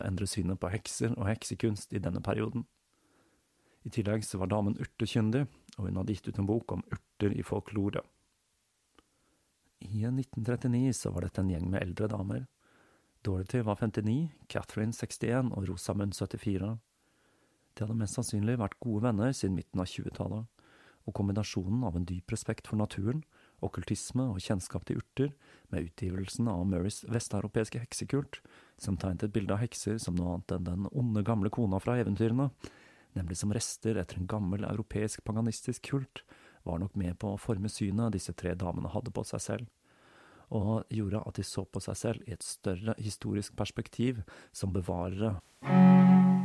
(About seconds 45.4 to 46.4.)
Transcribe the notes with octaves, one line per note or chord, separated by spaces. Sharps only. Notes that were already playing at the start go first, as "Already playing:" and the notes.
C#3 F#3